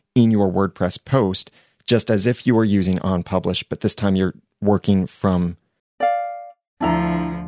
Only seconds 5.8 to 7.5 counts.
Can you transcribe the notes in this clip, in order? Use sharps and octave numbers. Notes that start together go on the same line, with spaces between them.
D5 F5
D2 F3 D4 E4 A#5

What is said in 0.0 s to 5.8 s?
in your WordPress post, just as if you were using on publish, but this time you're working from